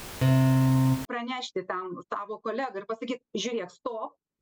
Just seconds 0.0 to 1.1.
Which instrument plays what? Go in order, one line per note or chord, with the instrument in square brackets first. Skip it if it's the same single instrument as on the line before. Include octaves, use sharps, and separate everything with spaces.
[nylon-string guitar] C3